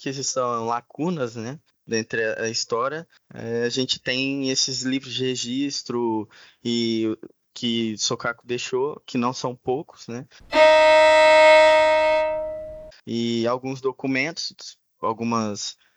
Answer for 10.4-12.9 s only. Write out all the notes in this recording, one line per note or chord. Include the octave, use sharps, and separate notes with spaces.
D#4 E5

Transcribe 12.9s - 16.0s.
E alguns documentos, algumas